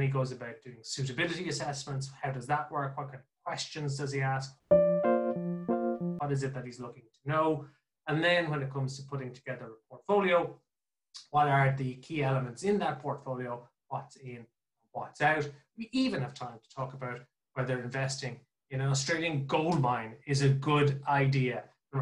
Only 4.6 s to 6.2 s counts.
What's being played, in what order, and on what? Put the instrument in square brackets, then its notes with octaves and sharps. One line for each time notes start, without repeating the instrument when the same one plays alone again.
[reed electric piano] F3 [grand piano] D5
[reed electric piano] A#3 F4 C5 F5
F3
A#3 F4 C5 F5
F3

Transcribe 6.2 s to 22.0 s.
What is it that he's looking to know? And then when it comes to putting together a portfolio, what are the key elements in that portfolio? What's in what's out. We even have time to talk about whether investing in an Australian gold mine is a good idea. I'm